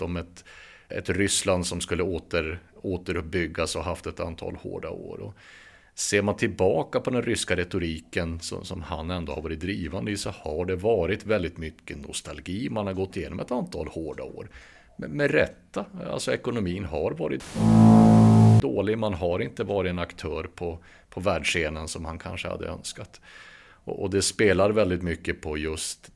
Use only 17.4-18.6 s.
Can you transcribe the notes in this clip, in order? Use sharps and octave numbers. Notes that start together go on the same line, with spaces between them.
A1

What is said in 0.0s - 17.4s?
om ett, ett Ryssland som skulle åter, återuppbyggas och haft ett antal hårda år. Och ser man tillbaka på den ryska retoriken som, som, han ändå har varit drivande i så har det varit väldigt mycket nostalgi. Man har gått igenom ett antal hårda år med, med rätta, alltså ekonomin har varit